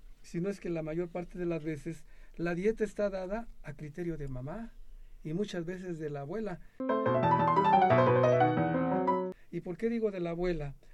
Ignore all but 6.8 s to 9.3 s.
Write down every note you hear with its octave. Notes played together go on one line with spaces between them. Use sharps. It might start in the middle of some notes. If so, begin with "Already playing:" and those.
Already playing: C4
A3 C5
B2 C5
E5
E2 A5
B5
E2 A5
C6
G3 B5
A5
F#3 G5
F#5
B2 E5
C5
B2 B4
C5
B3 D#5
E5
D#3 F#5
E2
C4
F#3
F#3 B5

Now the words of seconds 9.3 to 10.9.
¿Y por qué digo de la abuela?